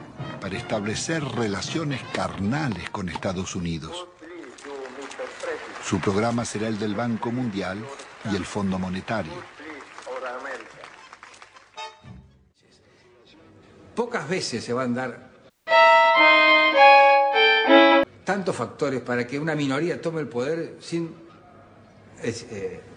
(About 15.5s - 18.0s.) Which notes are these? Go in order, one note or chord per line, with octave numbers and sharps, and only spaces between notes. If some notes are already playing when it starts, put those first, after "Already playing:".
E5 A#5
D#4 C6
C#5 G#5
A4 G5
C#4 E4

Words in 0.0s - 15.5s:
para establecer relaciones carnales con Estados Unidos. Su programa será el del Banco Mundial y el Fondo Monetario. Pocas veces se van a dar